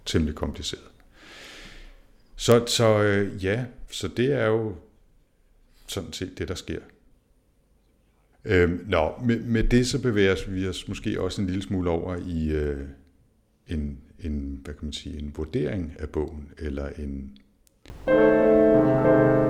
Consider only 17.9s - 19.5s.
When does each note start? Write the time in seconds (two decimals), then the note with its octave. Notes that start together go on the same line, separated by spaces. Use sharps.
18.07 D#3 A3 C5
18.18 A4 C#5
18.29 A4 C#5
18.40 D#3 A3
18.72 C3 D#3 G#3
18.98 A4
19.04 C3 D#3 G#3 C5